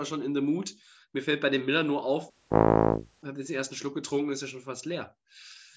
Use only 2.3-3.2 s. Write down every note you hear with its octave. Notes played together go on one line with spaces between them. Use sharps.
A1